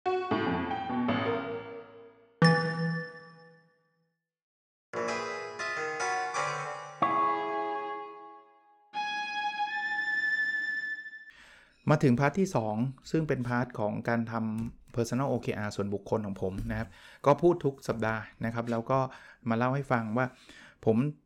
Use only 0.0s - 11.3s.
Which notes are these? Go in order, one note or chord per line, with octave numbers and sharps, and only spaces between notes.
F#4
A2
F2
G5
B2
A1
A#4
E3 A6
A#1 E3
G#4 B4 E5 G5
F4 D#5 E5
D#3
C#4 F4 F#4 F#5 B5
D3 C4 C#4 B4 G5 D6
E4 G#4 C#5
G#5 G#6
A6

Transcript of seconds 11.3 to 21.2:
มาถึง part ที่ 2 ซึ่งเป็น part ของการทำ Personal OKR ส่วนบุคคลของผมนะครับ ก็พูดทุกสัปดาห์นะครับ แล้วก็มาเล่าให้ฟังว่าผม